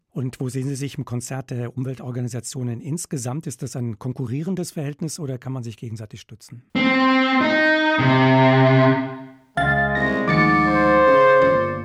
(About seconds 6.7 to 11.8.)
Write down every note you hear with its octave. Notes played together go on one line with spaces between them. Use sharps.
C4
D#4
C3
C#2 G#3 F5 A6
C2 A#6
D2 G#2 D#3 F3 D6 A6 C#7
C5
C#3
G1 A#2